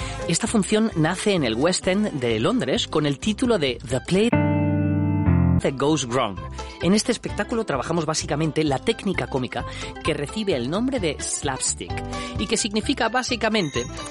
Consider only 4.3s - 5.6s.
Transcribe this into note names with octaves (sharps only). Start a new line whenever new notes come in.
G2 D#3 A3 D4
F2 C3 F3